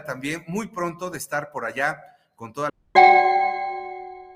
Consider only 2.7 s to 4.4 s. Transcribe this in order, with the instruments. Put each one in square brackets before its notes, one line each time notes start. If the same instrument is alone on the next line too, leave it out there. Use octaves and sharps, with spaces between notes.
[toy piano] F#4 D5 F#5 G5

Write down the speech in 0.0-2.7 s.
también muy pronto de estar por allá con todas